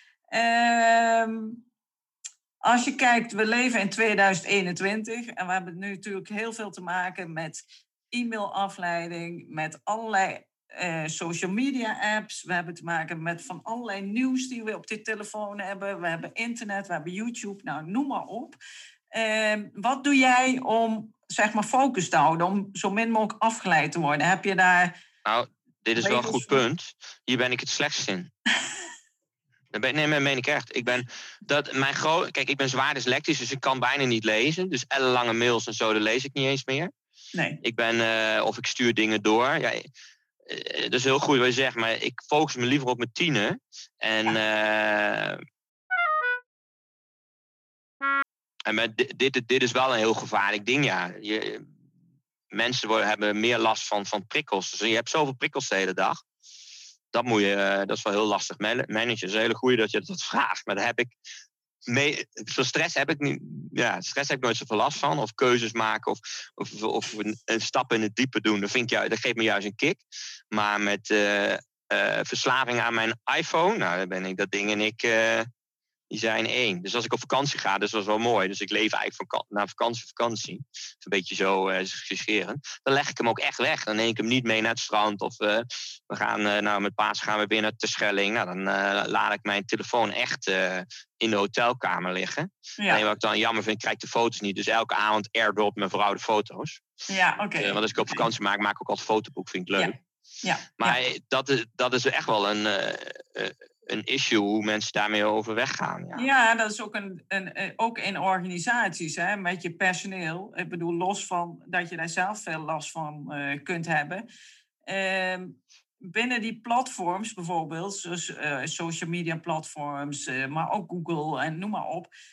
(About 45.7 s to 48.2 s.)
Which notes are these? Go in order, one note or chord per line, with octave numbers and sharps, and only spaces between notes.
F#5
F5
D#5
B4
C#4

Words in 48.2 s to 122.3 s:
en met dit, dit, dit, is wel een heel gevaarlijk ding, ja. Je, mensen worden, hebben meer last van, van prikkels. Dus je hebt zoveel prikkels de hele dag. Dat, moet je, dat is wel heel lastig managen. Het is een hele goede dat je dat vraagt. Maar daar heb ik mee, voor stress heb ik niet, ja, stress heb ik nooit zoveel last van. Of keuzes maken of, of, of een, een, stap in het diepe doen. Dat, vind ik, dat geeft me juist een kick. Maar met uh, verslaving aan mijn iPhone, nou, dan ben ik dat ding en ik, uh, die zijn één. Dus als ik op vakantie ga, dus dat is wel mooi. Dus ik leef eigenlijk van naar vakantie, vakantie. een beetje zo uh. Dan leg ik hem ook echt weg. Dan neem ik hem niet mee naar het strand. Of we gaan, nou met paas gaan we weer naar Terschelling. Nou, dan laat ik mijn telefoon echt in de hotelkamer liggen. Ja. En wat ik dan jammer vind, krijg ik de foto's niet. Dus elke avond airdrop mijn vrouw de foto's. Ja, oké. Okay. want als ik op vakantie maak, maak ik ook altijd fotoboek. Vind ik leuk. Ja. Ja, maar ja. Dat, is, dat is echt wel een, uh, een issue hoe mensen daarmee overweg gaan. Ja, ja dat is ook, een, een, ook in organisaties hè, met je personeel. Ik bedoel, los van dat je daar zelf veel last van uh, kunt hebben. Uh, binnen die platforms bijvoorbeeld, zoals social media platforms, maar ook Google en noem maar op.